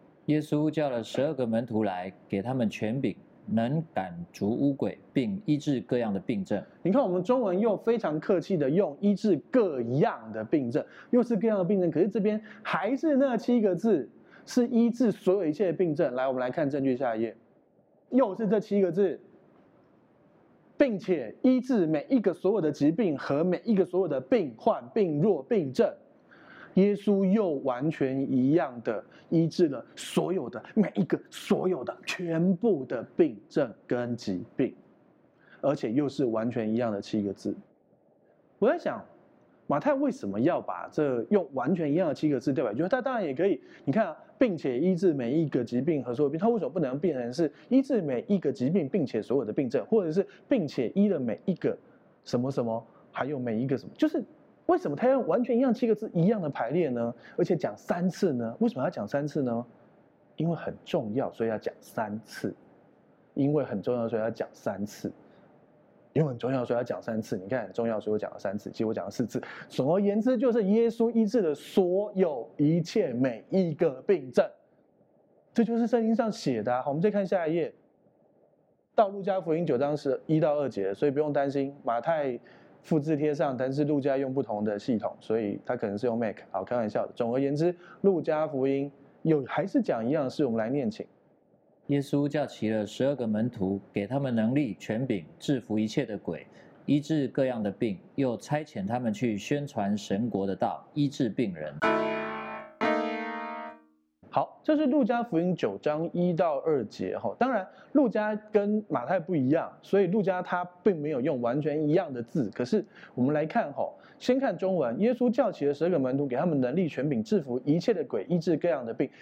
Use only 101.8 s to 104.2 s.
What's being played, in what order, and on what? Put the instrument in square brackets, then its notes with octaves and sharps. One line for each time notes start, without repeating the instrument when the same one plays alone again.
[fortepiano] G#1 A3 E4 F#6
A3 A#3 D#4